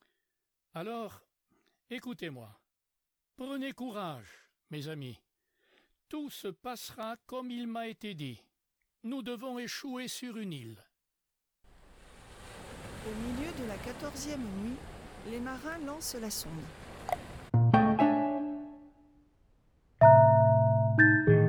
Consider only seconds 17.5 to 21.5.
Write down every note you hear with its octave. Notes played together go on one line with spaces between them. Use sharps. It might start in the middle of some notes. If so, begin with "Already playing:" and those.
A#2
C#2 A3 A4 C#5 D#5 G5
D4 C#5 E5 G#5
A2 C3 E3 E5 A#5 F#6
D#4 G6 A6
A2 D#3 E3 G#4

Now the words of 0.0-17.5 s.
Alors, écoutez-moi. Prenez courage, mes amis. Tout se passera comme il m'a été dit. Nous devons échouer sur une île. Au milieu de la quatorzième nuit, les marins lancent la sonde.